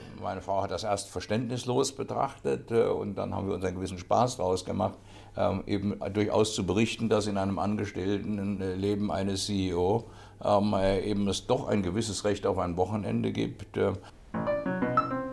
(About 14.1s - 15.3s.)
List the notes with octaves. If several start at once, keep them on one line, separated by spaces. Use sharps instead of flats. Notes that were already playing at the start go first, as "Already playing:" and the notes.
A1
D5
F#3
B2
E6
C4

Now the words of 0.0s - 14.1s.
meine Frau hat das erst verständnislos betrachtet äh, und dann haben wir uns einen gewissen Spaß draus gemacht, ähm, eben durchaus zu berichten, dass in einem Angestelltenleben eines CEO ähm, äh, eben es doch ein gewisses Recht auf ein Wochenende gibt, äh,